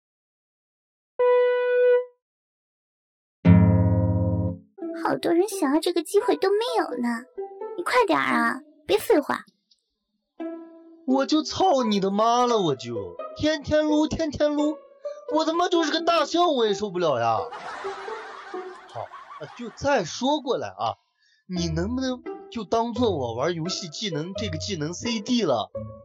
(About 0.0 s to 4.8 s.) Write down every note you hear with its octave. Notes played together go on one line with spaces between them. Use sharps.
B4
F2 G#2